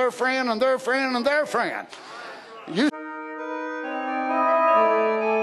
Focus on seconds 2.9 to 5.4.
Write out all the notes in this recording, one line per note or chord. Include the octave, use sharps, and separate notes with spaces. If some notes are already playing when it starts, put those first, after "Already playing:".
D#4 A#4
D#4 B4
C4 C#5
D5
E4 D#5
E5
D#5
C#5
A3 D5
A4 G#5